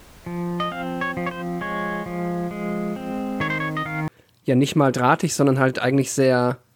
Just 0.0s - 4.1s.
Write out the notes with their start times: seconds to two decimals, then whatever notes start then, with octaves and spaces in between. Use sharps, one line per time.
0.26 F3
0.60 D#5
0.71 C4 F5
1.01 C#5
1.17 F3
1.26 C#5
1.31 C5
1.61 G#3 C#5
2.06 F3
2.51 G#3
2.96 C4
3.40 D#3 C#5
3.50 C5
3.60 C#5
3.77 D#5
3.85 D#3 F5